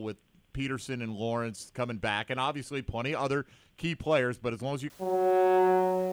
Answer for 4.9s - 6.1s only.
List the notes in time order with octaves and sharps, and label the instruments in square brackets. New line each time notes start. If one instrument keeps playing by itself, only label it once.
[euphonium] F#3